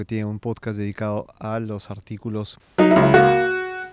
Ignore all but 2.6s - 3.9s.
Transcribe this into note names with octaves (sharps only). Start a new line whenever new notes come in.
F#3 D#4
E4
C#2
E4
A#3 F#4